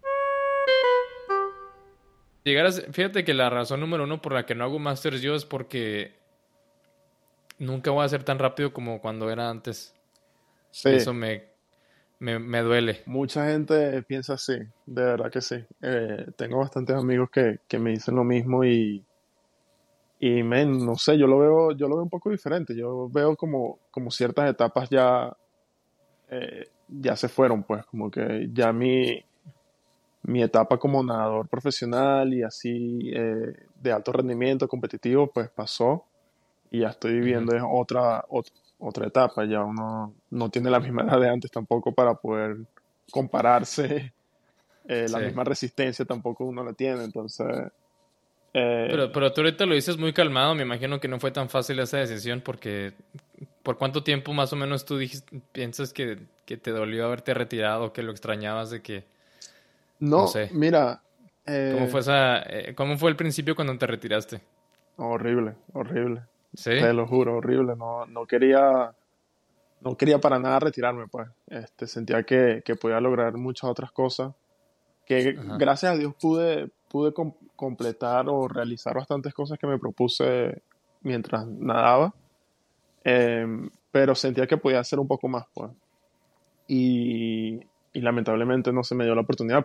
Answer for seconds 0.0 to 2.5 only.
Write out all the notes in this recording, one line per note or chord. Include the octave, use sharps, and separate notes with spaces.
C#5
C5
B4
G4